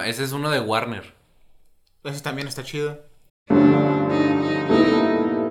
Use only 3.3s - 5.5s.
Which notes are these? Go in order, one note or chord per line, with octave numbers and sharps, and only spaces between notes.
G2 D3 F3 A3 C#4 D4
D#4
D#4
A#2 G3 B3 D#4 E4 A4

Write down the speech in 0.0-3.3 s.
Ese es uno de Warner. Ese también está chido.